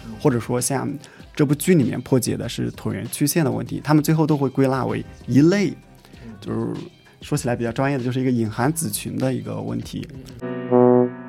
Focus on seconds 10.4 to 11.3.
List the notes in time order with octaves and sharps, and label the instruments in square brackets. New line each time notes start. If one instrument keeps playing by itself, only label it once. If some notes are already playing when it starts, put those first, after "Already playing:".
Already playing: [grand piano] C3 F#3 B3
[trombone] B2